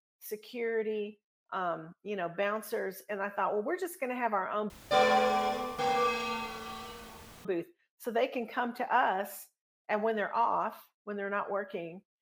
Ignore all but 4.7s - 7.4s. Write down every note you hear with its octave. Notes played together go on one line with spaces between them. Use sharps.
G#3 B3 D5
A3